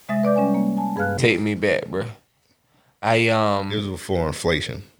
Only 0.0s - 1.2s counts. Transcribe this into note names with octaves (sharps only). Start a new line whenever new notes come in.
C3 G#3 E5 D#6 A6 A#6
B4 D5 D6 G6
G3 C#4 C#5 G#5
A#3
G#5 A5
G2 G#4 B4 F5 F6 F#6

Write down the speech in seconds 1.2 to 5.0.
Take me back, bruh. I um It was before inflation.